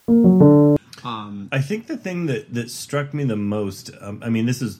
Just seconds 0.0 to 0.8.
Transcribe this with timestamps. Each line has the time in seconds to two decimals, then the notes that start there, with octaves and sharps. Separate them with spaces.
0.08 A#3
0.24 F#3
0.40 D3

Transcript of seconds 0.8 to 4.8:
um, I think the thing that, that struck me the most, um, I mean, this is